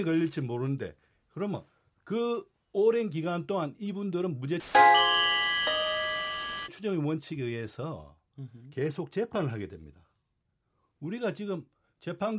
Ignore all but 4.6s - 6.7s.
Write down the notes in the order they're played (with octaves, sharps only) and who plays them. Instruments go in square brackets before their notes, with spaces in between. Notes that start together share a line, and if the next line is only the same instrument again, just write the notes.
[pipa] F4 G#4 C5 [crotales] G#6 B6
[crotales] D6 F#7 G7
[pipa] D#5